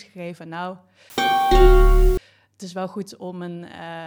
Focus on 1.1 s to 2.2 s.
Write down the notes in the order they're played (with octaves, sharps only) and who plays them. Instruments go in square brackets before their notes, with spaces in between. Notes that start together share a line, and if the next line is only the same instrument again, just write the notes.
[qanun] G5 C#6 D6
[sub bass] D1 [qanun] F#4 F5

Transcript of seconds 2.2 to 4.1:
het is wel goed om een,